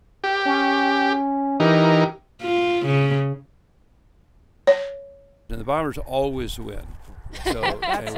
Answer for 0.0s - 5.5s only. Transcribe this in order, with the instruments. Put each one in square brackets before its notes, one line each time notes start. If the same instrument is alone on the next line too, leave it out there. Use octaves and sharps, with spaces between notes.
[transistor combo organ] G4
[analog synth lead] C#4
[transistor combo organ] E3 D#4 A#4 [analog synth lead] G4
[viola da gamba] F4
C#3
[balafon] C#5